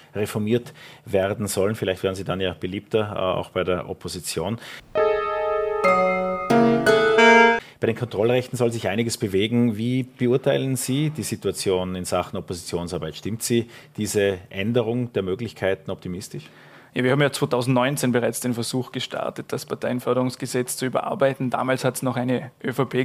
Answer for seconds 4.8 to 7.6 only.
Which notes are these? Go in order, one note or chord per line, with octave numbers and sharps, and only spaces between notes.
G#4 A4 D#5
F#3 F#5 D#6 E6 C7
C#3 E3 A#3 F5
G#4 A4 E5 F#6
A#3